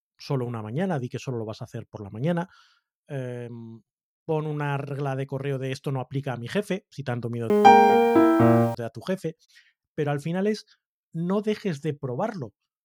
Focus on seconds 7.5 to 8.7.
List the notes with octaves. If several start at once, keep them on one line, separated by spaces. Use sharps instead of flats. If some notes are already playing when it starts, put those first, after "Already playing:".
Already playing: G#3
A#3 G5 A#5
A#3
E4
A#2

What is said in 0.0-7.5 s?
solo una mañana, di que solo lo vas a hacer por la mañana. Em, pon una regla de correo de esto no aplica a mi jefe, si tanto miedo